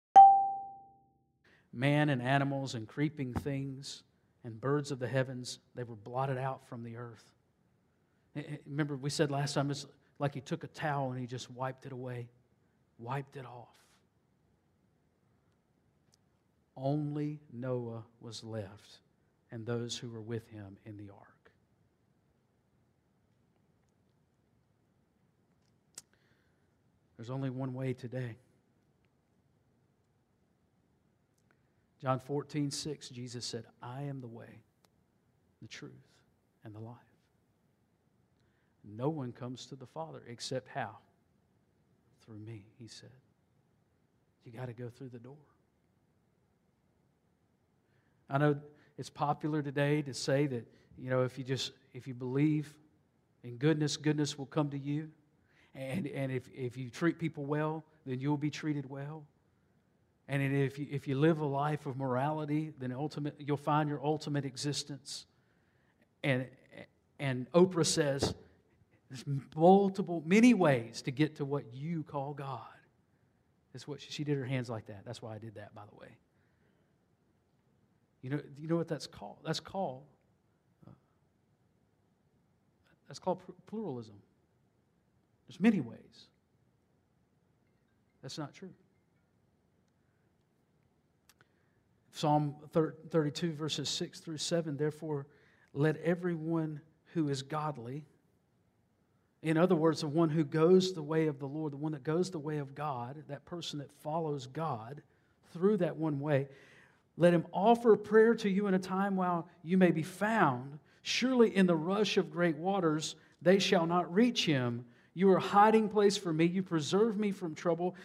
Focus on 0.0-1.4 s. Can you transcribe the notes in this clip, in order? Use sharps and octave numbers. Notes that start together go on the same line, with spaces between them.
G5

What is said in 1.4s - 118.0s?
man and animals and creeping things and birds of the heavens, they were blotted out from the earth. Eh, eh, remember, we said last time it's like he took a towel and he just wiped it away, wiped it off. Only Noah was left and those who were with him in the ark. There's only one way today. John 14, 6, Jesus said, I am the way, the truth, and the life. No one comes to the Father except how? Through me, he said. You got to go through the door. I know it's popular today to say that, you know, if you just, if you believe in goodness, goodness will come to you. And, and if, if you treat people well, then you'll be treated well. And if you, if you live a life of morality, then ultimate, you'll find your ultimate existence. And, and Oprah says there's multiple, many ways to get to what you call God. That's what she, she did her hands like that. That's why I did that, by the way. You know, you know what that's called? That's called that's called pluralism. There's many ways. That's not true. Psalm 32, verses 6 through 7 Therefore, let everyone who is godly, in other words, the one who goes the way of the Lord, the one that goes the way of God, that person that follows God through that one way, let him offer prayer to you in a time while you may be found. Surely in the rush of great waters they shall not reach him. You are a hiding place for me. You preserve me from trouble.